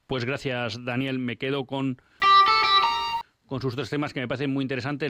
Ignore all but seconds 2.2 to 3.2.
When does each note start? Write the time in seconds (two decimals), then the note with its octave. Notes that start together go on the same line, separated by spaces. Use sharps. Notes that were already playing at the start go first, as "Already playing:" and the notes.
2.23 G4
2.48 A4
2.64 G4
2.84 A#5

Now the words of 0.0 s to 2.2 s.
Pues gracias, Daniel. Me quedo con,